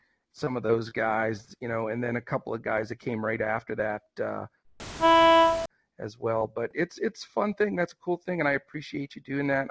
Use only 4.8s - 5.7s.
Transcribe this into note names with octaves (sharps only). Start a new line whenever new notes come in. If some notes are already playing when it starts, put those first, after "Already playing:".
E4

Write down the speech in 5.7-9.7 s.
as well. But it's it's a fun thing. That's a cool thing, and I appreciate you doing that.